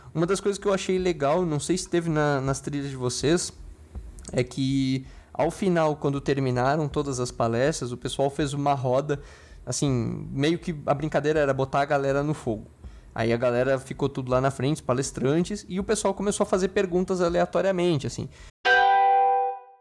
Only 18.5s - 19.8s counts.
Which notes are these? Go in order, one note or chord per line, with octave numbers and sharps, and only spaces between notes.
G4 B4 F#5 G5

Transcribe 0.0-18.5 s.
Uma das coisas que eu achei legal, não sei se teve na, nas trilhas de vocês, é que ao final, quando terminaram todas as palestras, o pessoal fez uma roda assim, meio que a brincadeira era botar a galera no fogo. Aí a galera ficou tudo lá na frente, palestrantes, e o pessoal começou a fazer perguntas aleatoriamente, assim.